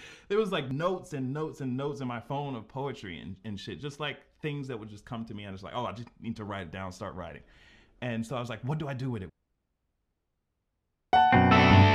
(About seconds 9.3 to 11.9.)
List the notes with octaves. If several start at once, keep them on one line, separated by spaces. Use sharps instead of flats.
F#5 A5
F#2 B2 C4
A3 D4 E6
G2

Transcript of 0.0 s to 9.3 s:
there was like notes and notes and notes in my phone of poetry and, and shit, just like things that would just come to me, and it's like, "Oh, I just need to write it down, start writing." And so I was like, "What do I do with it?